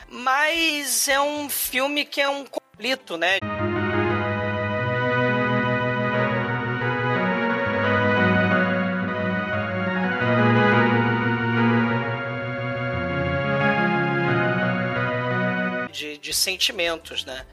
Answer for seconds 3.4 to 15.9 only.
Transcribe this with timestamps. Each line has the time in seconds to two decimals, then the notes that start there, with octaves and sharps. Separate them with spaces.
3.42 G#2 D#4
3.59 G#2 F4
3.76 G#2 D#4 F#4
3.93 G#2 F4 G#4
4.09 G#2 B4 D#5
4.26 G#2
4.43 G#2
4.60 G#2
4.78 B2
4.95 B3
5.11 B2
5.28 G#3
5.45 B2
5.63 B2
5.80 B2
5.96 G#3
6.13 B2 A#4 C#5
6.31 B2
6.37 F#4 A#4
6.48 B2
6.59 F#4 A#4
6.64 B2
6.81 B2 G#4 B4
6.99 B2
7.10 D#5
7.15 F#3 A#4 C#5
7.32 A#3
7.49 B3 A#4 C#5
7.66 G#2
7.83 B3 B4 D#5
8.01 G#2
8.17 F#3 D#5 F#5
8.35 B3
8.51 F#3 C#5 F5
8.68 F#3
8.85 B3
9.02 G#2
9.08 B4 D#5
9.19 F#3
9.30 D#5 F#5
9.36 G#2
9.52 G#2 C#5 F5
9.70 F#3
9.86 F#3 A#5
9.96 G#5
10.04 B3 F#5
10.12 F5
10.21 A#2 B4 D#5
10.37 G#3 G#4 B4
10.55 B3 G#4 B4
10.72 A#2 F#4 A#4
10.89 B3
11.05 A#2
11.22 A#2
11.40 A#2
11.56 A#3 G#4 B4
11.74 A#3
11.79 A#4 C#5
11.90 B2
12.02 C#5 F5
12.08 B2
12.24 B2
12.42 B2
12.58 B2
12.76 B2
12.93 F2
13.10 C#3
13.26 C#3
13.44 G#3
13.60 G#3 F5 G#5
13.77 F3
13.94 C#3
14.11 F3
14.28 B2 D#5 F#5
14.45 F#3
14.62 B2 C#5 F5
14.79 B2
14.95 B2 B4 D#5
15.13 B2
15.31 F#3 D#5 F#5
15.47 B3